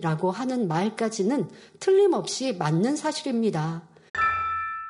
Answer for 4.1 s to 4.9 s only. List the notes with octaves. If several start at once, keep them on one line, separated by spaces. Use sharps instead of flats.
E6 A6 D7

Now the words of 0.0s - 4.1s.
라고 하는 말까지는 틀림없이 맞는 사실입니다.